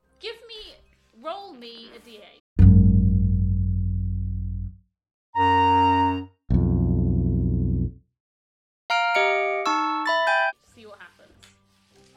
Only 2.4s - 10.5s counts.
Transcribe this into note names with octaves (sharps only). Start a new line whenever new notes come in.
G#1 F#2
F#2 A#5
B1 F2
F5 A#5 F6 D7
G4 D#5 F5 C#7 D7
D#4 A5 C#6 E6
E5 B5 A6
G5 G#5 G6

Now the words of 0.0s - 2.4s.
give me, roll me a d8,